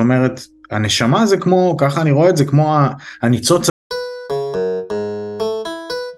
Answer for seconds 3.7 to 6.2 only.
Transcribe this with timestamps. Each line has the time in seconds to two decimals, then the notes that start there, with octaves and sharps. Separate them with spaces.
3.91 B4
4.30 C#3
4.54 F#2
4.90 G#2
5.40 A3
5.65 E4
5.90 B4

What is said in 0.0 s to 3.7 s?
אומרת, הנשמה זה כמו, ככה אני רואה את זה, כמו הניצוץ